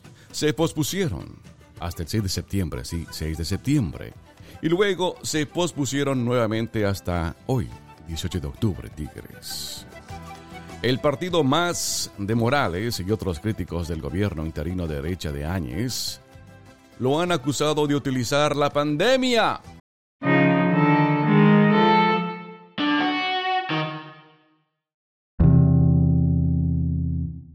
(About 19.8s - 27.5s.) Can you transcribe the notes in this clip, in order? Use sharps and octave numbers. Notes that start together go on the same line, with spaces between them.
C#3 F3 D#4
D3 D#3 A4
D#3 G#3
F3 A4
D3
F#4
D#3
E2 C3